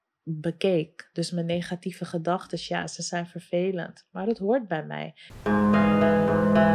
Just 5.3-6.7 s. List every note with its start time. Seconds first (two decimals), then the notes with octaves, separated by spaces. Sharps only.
5.46 G#2
5.73 E3 D#5 F5
6.01 E3
6.28 G#2
6.55 E3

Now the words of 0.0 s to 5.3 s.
bekeek. Dus mijn negatieve gedachten, ja, ze zijn vervelend. Maar het hoort bij mij.